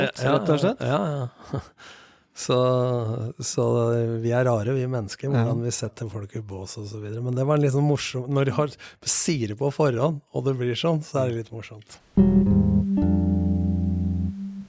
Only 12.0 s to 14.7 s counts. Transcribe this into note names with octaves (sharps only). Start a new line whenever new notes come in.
E1 F#3 G3
D#2 G#2
F2 D4